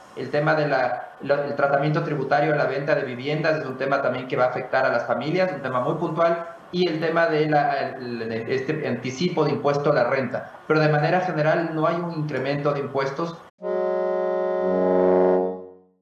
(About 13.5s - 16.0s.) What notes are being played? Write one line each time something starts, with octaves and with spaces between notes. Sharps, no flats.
F#3 G#3
F#2